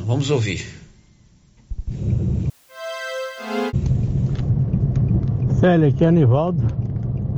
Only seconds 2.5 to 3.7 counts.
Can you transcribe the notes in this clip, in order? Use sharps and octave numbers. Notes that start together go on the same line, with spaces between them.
C5 E5 G6
A3 B3 G#4 C5 F5